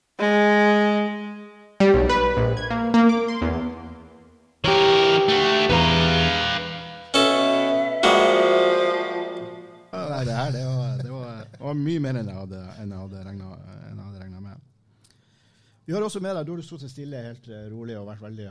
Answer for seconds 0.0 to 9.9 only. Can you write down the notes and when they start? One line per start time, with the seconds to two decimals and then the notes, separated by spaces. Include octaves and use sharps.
0.19 G#3
1.80 G3
1.94 B1
2.09 B4
2.37 A#1
2.57 G#6
2.70 A#3
2.94 A#3
3.09 D6
3.28 C6
3.41 E2
4.64 E3 G4 A#4 C#5
5.28 A3 F#4
5.70 E2 E3 B4 F5 A#5
7.14 B2 C#4 A4 E5
8.03 F3 G3 G#3 A#3 F#4